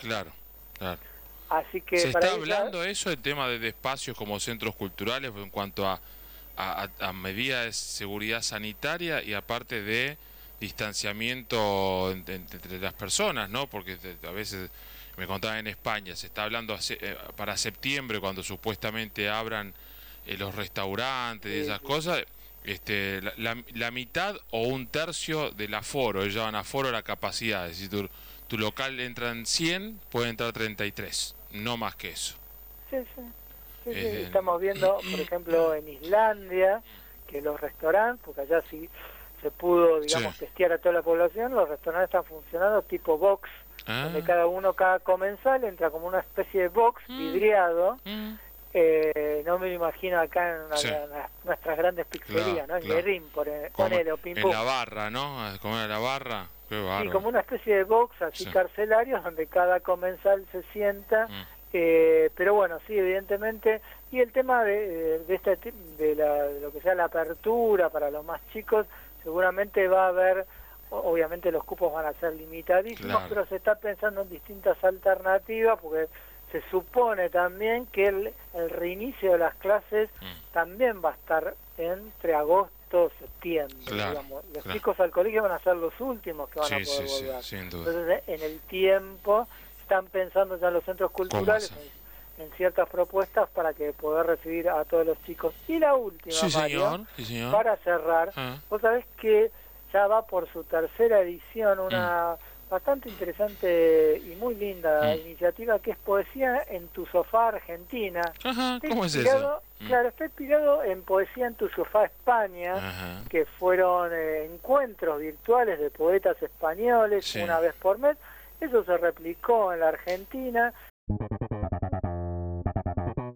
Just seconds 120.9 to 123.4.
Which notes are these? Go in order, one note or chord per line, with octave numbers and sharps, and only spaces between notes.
G#2
G#2
G2
A2
G#2
E2
F2
F#2
F#2
F2
F2
F#2
F2
F2
A2
B2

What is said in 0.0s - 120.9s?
Claro, claro. Así que ¿Se está hablando eso, el tema de, espacios como centros culturales en cuanto a, a, medidas de seguridad sanitaria y aparte de distanciamiento entre, las personas, ¿no? Porque a veces me contaba en España, se está hablando eh, para septiembre cuando supuestamente abran eh, los restaurantes y esas cosas, este, la, mitad o un tercio del aforo, ellos llaman aforo la capacidad, es decir, tu, tu local entran 100, puede entrar 33 no más que eso. Sí, sí. Eh, Estamos viendo, por ejemplo, en Islandia, que los restaurantes, porque allá sí se pudo, digamos, testear a toda la población, los restaurantes están funcionando tipo box, ah. donde cada uno, cada comensal entra como una especie de box mm. vidriado. Mm. Eh, no me imagino acá en nuestras grandes pizzerías, ¿no? En por el, En la barra, ¿no? Como en la barra. Sí, como una especie de box así carcelarios donde cada comensal se sienta. Mm. Eh, pero bueno, sí, evidentemente. Y el tema de, de, este, de, la, lo que sea la apertura para los más chicos, seguramente va a haber, obviamente los cupos van a ser limitadísimos, pero se está pensando en distintas alternativas porque se supone también que el, el reinicio de las clases mm. también va a estar entre agosto septiembre. digamos. Los chicos al colegio van a ser los últimos que van a poder volver. Entonces, en el tiempo están pensando ya los centros culturales en, ciertas propuestas para que poder recibir a todos los chicos. Y la última, para cerrar, ah. vos sabés que ya va por su tercera edición una... Mm bastante interesante y muy linda mm. iniciativa que es Poesía en tu sofá Argentina. ¿cómo es eso? Mm. Claro, está inspirado en Poesía en tu sofá España, que fueron eh, encuentros virtuales de poetas españoles una vez por mes. Eso se replicó en la Argentina